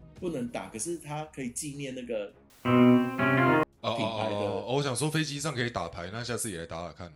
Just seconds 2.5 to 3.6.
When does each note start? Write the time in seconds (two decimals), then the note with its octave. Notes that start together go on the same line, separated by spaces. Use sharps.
2.65 B2 C4
3.19 C3 C#4
3.37 F4
3.46 D#3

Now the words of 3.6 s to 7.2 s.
哦品牌的。我想说飞机上可以打牌，那下次也来打打看。